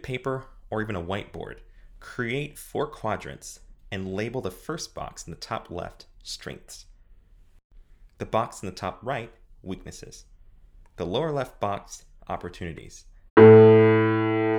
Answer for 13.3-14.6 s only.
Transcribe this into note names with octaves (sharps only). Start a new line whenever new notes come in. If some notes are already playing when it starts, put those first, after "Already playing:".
A2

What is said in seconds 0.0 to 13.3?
paper or even a whiteboard, create four quadrants and label the first box in the top left Strengths, the box in the top right Weaknesses, the lower left box Opportunities,